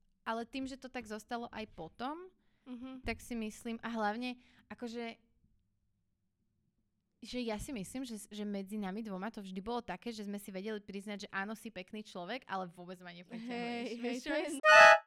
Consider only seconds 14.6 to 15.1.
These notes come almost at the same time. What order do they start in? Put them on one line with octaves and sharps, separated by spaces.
D#5 F#6 A5 E5 G#5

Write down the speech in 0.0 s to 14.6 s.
ale tým, že to tak zostalo aj potom, mm-hmm. tak si myslím, a hlavne akože že ja si myslím, že, že medzi nami dvoma to vždy bolo také, že sme si vedeli priznať, že áno, si pekný človek, ale vôbec ma nepriťahuješ. Hej, hej, to je nice.